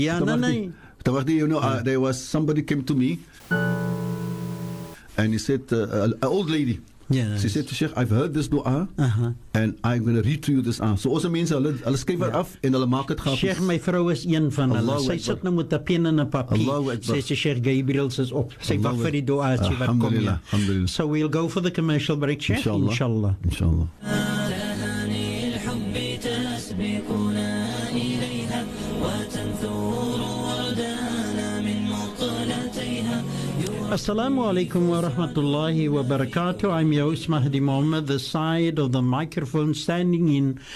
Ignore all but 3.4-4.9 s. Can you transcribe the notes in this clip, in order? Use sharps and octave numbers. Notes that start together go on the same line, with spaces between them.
E2 B2 F3 A4 F#6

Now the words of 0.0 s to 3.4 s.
Ja, nee, nee. you know uh, there was somebody came to me